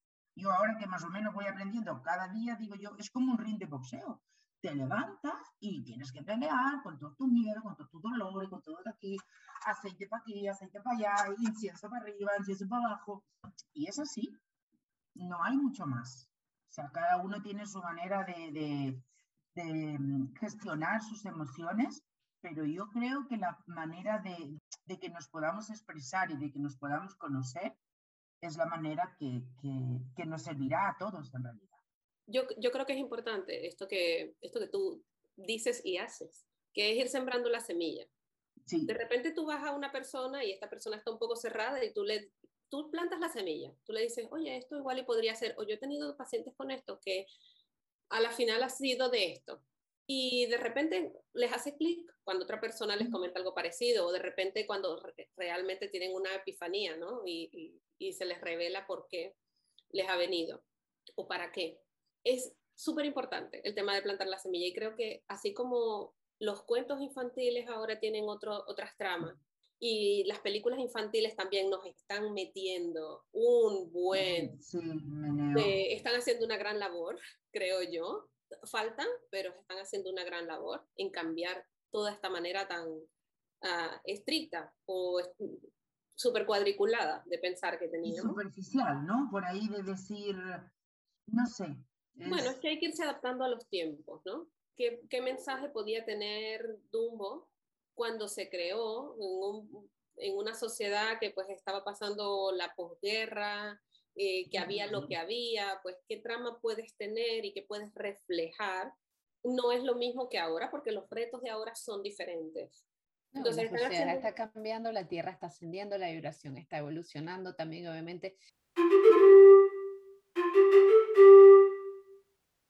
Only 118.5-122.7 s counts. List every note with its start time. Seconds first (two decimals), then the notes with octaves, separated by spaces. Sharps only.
118.77 F4
118.90 G4
119.03 A4
119.11 F4
119.18 G4
120.36 F4
120.54 G4
120.72 G4
120.88 A4
121.15 G4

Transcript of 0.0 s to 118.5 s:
Yo ahora que más o menos voy aprendiendo cada día, digo yo, es como un ring de boxeo. Te levantas y tienes que pelear con todo tu miedo, con todo tu dolor, con todo aquí, aceite para aquí, aceite para allá, incienso para arriba, incienso para abajo. Y es así, no hay mucho más. O sea, cada uno tiene su manera de, de, de mm, gestionar sus emociones, pero yo creo que la manera de, de que nos podamos expresar y de que nos podamos conocer es la manera que, que, nos servirá a todos en realidad. Yo, yo, creo que es importante esto que, esto que tú dices y haces, que es ir sembrando la semilla. Sí. De repente tú vas a una persona y esta persona está un poco cerrada y tú le tú plantas la semilla, tú le dices, oye, esto igual y podría ser, o yo he tenido pacientes con esto que a la final ha sido de esto, y de repente les hace clic cuando otra persona les comenta algo parecido o de repente cuando realmente tienen una epifanía, ¿no? Y, y, se les revela por qué les ha venido o para qué. Es súper importante el tema de plantar la semilla y creo que así como los cuentos infantiles ahora tienen otro, otras tramas y las películas infantiles también nos están metiendo un buen... Sí, eh, están haciendo una gran labor, creo yo, faltan, pero están haciendo una gran labor en cambiar toda esta manera tan uh, estricta o súper cuadriculada de pensar que teníamos. superficial, ¿no? Por ahí de decir, no sé. Bueno, es que hay que irse adaptando a los tiempos, ¿no? ¿Qué, qué mensaje podía tener Dumbo cuando se creó en, un, en una sociedad que pues estaba pasando la posguerra, eh, que había lo que había, pues qué trama puedes tener y qué puedes reflejar, no es lo mismo que ahora, porque los retos de ahora son diferentes. Entonces, la sociedad está cambiando, la Tierra está ascendiendo, la vibración está evolucionando también, obviamente,